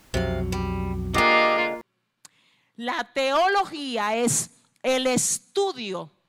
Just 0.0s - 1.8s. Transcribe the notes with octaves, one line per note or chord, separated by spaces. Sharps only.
B1 F2 C3 F#3 F5
G3
D3 G#3 A#3 F4 G4 D#5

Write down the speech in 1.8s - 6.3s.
La teología es el estudio